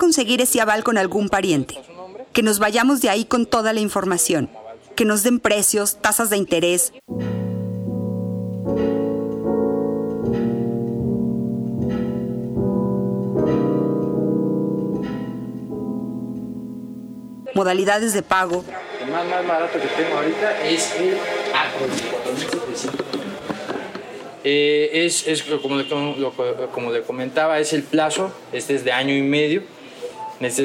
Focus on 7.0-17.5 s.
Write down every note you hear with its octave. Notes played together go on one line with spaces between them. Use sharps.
A2 F#3 B3
A2 F#3 B3
E3 A3 C#4 F#4 A#4
E3 A3 C#4 F#4 A#4
C2 A#2 G3 A#3
C2 A#2 G3 A#3
C2 A#2 G3 B3
C2 A#2 G3 B3
C#3 E3 G3 A#3 D#4
C#3 E3 G3 A#3 D#4
B2 G#3 C4 E4
B2 G#3 C4 E4